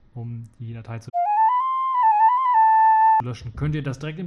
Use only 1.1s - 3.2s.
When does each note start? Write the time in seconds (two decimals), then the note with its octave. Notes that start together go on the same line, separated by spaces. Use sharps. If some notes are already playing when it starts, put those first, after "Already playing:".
1.14 F5
1.26 G#5
1.37 A5
1.49 B5
1.60 C6
1.94 B5
2.03 A5
2.12 G#5
2.20 A5
2.29 B5
2.37 C6
2.45 B5
2.54 A5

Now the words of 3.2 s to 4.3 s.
löschen. Könnt ihr das direkt im